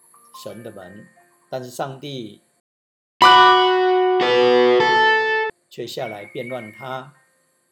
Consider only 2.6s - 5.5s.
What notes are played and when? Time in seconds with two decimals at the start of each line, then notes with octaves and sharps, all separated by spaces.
3.22 F#4 B5 D6 F#6
4.21 F#4 B4
4.80 A4